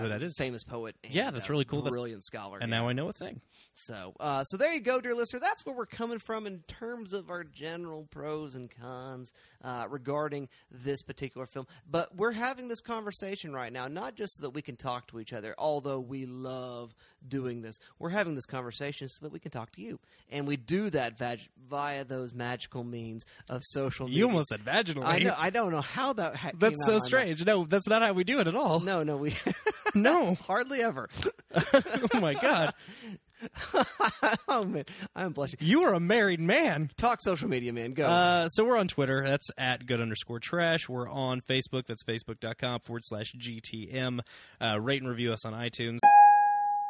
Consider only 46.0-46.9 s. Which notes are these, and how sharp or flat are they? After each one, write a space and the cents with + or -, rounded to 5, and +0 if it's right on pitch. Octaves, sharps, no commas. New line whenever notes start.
G#5 -15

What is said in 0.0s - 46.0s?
I know who that is. Famous poet. And, Yeah, that's really cool that- Brilliant scholar. and yeah. now I know a thing. So, uh, so there you go, dear listener. That's where we're coming from in terms of our general pros and cons uh, regarding this particular film. But we're having this conversation right now, not just so that we can talk to each other, although we love doing this. We're having this conversation so that we can talk to you, and we do that vag- via those magical means of social media. You almost said vaginally. I know. I don't know how that. Ha- That's so strange. No, that's not how we do it at all. No, no, we No. hardly ever. oh my god. oh man, I'm blushing. You are a married man. Talk social media, man. Go. Uh, so we're on Twitter. That's at good underscore trash. We're on Facebook. That's facebook.com forward slash GTM. Uh, rate and review us on iTunes,